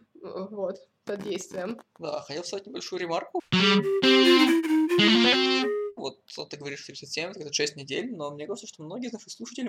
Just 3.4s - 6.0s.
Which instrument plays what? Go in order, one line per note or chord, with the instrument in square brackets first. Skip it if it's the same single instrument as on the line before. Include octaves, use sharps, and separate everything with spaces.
[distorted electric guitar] F#3
[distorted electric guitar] G3 [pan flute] G#4
[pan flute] G4
[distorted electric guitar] C4 [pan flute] G4
[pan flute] F4
D#4
E4
E4
D#4
F4
[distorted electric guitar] G#3 [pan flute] E4
[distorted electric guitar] A3 [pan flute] F4
[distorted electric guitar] A#3
B3
[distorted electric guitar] C4 [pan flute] F#4
[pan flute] G#4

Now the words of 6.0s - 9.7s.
Вот ты говоришь 37, это 6 недель, но мне кажется, что многие из наших слушателей